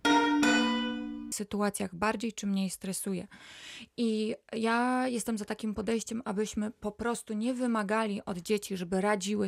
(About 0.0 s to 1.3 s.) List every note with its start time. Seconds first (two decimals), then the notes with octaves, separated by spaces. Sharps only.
0.05 D4 A#4
0.42 A#3 B4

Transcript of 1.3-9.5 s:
sytuacjach bardziej czy mniej stresuję. I ja jestem za takim podejściem, abyśmy po prostu nie wymagali od dzieci, żeby radziły